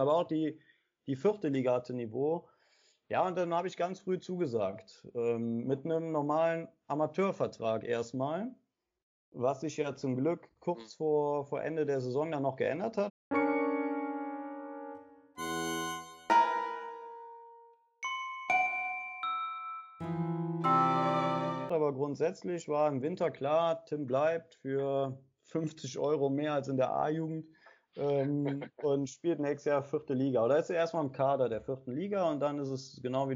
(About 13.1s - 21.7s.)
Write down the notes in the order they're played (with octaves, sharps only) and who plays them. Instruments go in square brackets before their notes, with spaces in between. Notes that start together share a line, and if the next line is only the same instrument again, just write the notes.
[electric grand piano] C#4 D4 A#4 C#6 C#7
[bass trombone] E2 [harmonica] F#5 C6
[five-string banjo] A#4 B4 G#5
[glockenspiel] C6 C#7
[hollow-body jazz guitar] F#5 [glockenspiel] D7
[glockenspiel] E6
[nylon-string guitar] E3 F3 D#4
[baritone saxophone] C3 [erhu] D5 [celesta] G5 C6 E6